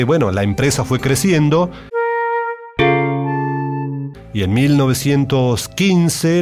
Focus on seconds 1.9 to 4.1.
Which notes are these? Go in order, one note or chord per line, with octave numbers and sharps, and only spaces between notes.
A#4
C#3 F4 G#4 A4 F5
A5